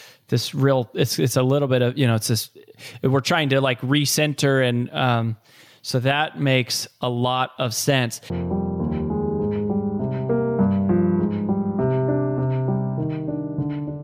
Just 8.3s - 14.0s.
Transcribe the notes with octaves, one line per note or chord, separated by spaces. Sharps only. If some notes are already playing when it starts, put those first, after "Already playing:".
Already playing: F2 C3 A#3
G3
D#2
G#3
G#2
G3
C3
A#3
G2
F3
G#2
G3
C3
D4
C3
G3
D#3
D4
D3
D4